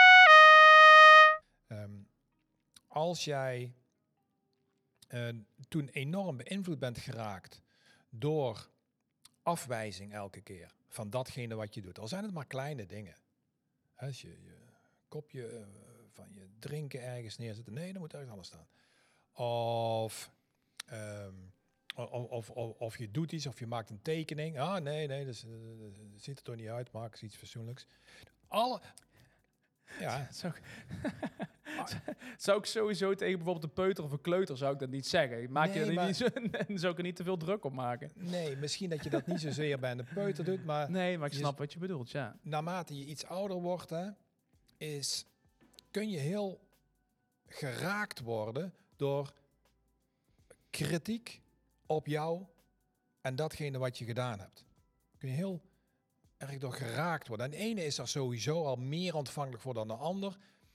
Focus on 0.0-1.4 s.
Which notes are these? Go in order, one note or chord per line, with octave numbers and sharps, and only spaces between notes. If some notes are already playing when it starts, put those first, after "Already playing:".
Already playing: F#5
D#5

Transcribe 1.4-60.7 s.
Ehm, als jij eh, toen enorm beïnvloed bent geraakt door afwijzing elke keer van datgene wat je doet. Al zijn het maar kleine dingen. Als je je kopje eh, van je drinken ergens neerzet. Nee, dat moet ergens anders staan. Of ehm, of, of, of, of je doet iets of je maakt een tekening. Ah, nee, nee, dus, eh, dat ziet er toch niet uit. Maak eens iets fatsoenlijks. Alle... Ja, Zou ik, zou ik sowieso tegen bijvoorbeeld een peuter of een kleuter zou ik dat niet zeggen. Maak je er maar- niet zo, en zou ik er niet te veel druk op maken. nee, misschien dat je dat niet zozeer bij een peuter doet, maar Nee, maar ik snap wat je bedoelt, ja. naarmate je iets ouder wordt, hè, is, kun je heel geraakt worden door kritiek op jou en datgene wat je gedaan hebt. Kun je heel erg door geraakt worden. En de ene is er sowieso al meer ontvankelijk voor dan de ander.